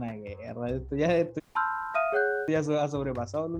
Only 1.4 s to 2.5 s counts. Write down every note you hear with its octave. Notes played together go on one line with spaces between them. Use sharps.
A5 B5 C6 E6 F6 G6
E5 F5 D#6 F6 D#7
G#4 C#5 F#5 F#6 G6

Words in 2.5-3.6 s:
ya ha sobrepasado los